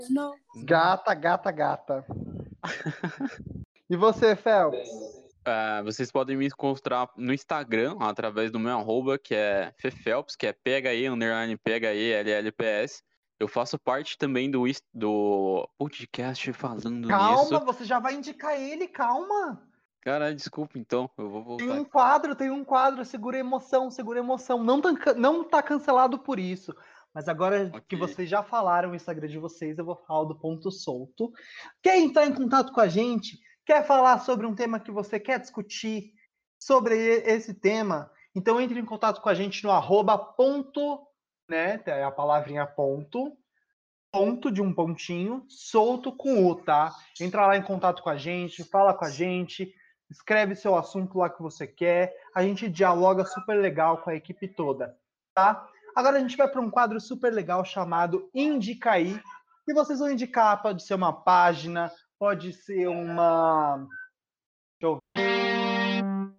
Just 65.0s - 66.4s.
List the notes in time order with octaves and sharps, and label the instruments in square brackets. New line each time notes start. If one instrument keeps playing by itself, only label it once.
[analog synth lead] G3 [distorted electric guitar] A#3